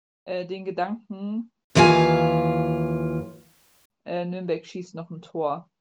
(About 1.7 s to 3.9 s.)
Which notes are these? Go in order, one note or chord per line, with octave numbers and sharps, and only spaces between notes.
D#2 E3 F4 F5 G#5